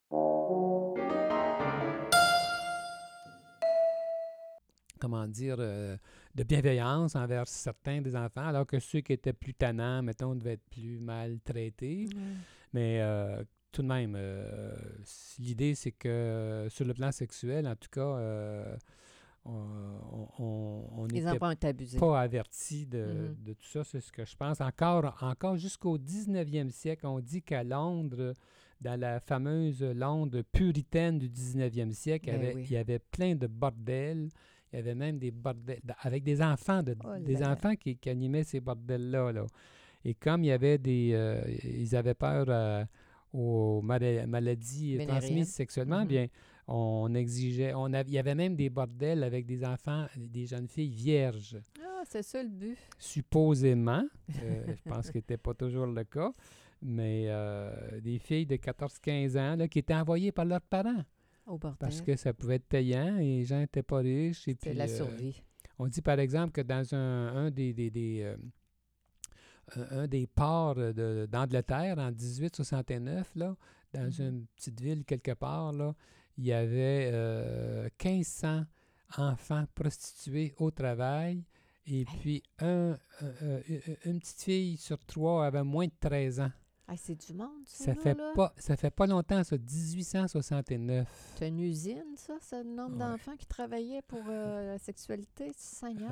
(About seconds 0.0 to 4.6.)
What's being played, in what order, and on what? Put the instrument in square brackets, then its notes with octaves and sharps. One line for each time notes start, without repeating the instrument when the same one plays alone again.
[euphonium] D#2
F#3
[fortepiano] A#3 C#4 G4
D#4
D#2 D#4 G#4 E5 A#5 C6
C#2 D3 D5 D6
E4 C#5
[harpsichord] F5
[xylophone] E5